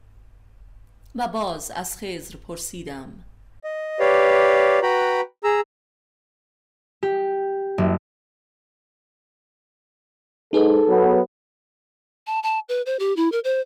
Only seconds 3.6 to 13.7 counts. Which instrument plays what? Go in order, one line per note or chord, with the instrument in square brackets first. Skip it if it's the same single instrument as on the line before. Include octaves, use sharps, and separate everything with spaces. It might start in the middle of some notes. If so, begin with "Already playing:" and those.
[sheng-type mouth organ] D#5
G4 B4 C#5 D5 F5
F#4 B4 G5 A#5 B5
G#4 A#5 E6
[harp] G4
F#1
[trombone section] G#2 [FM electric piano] D#4 G#4 B4 [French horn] A4
[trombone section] F#3 B3
[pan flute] A5
A5
B4
C5
G4
E4
A#4
C5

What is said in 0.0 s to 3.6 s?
و باز از خزر پرسیدم